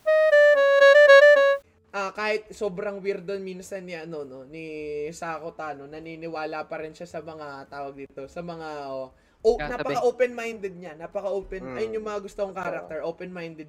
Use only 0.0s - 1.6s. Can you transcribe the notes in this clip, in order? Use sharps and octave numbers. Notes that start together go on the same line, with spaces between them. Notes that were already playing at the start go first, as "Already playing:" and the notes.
D#5
D5
C#5
C#5
D5
C#5
D5
C#5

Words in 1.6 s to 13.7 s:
ah, kahit sobrang weird doon minsan ni, ano, no, ni Sako Tano, naniniwala pa rin siya sa mga, tawag dito, sa mga, oh, oh, Kaya sabi- napaka-open-minded niya. Napaka-open. Mm. Ayun yung mga gusto kong character. Open-minded.